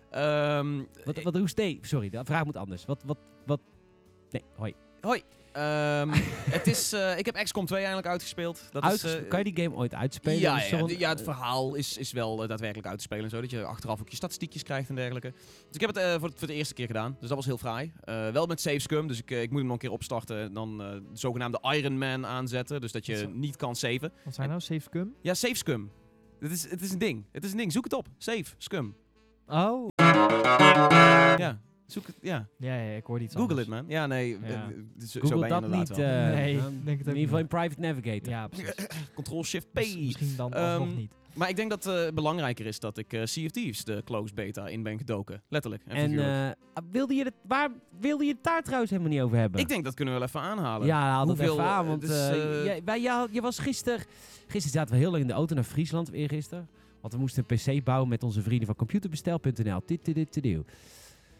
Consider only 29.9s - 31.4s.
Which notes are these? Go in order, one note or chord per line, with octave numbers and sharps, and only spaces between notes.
C#3 E3
G#2
A2
B2
D3 F#3
D3
C#3 E3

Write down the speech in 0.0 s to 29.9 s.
Ehm, Wat, wat, hoe ste- Sorry, de vraag moet anders. Wat, wat, wat... Nee, hoi. Hoi. Ehm, het is, eh, ik heb XCOM 2 eindelijk uitgespeeld. Dat is, eh, kan je die game ooit uitspelen? Ja, ja, ja, het verhaal is, is wel eh, daadwerkelijk uit te spelen en zo. Dat je achteraf ook je statistiekjes krijgt en dergelijke. Dus ik heb het voor, voor de eerste keer gedaan. Dus dat was heel fraai. Wel met save scum, dus ik, ik moet hem nog een keer opstarten. En dan de zogenaamde Iron Man aanzetten. Dus dat je dat? niet kan saven. Wat zijn nou? Safe cum? Ja, save scum. Het is, het is een ding. Het is een ding. Zoek het op. Save, scum. Oh.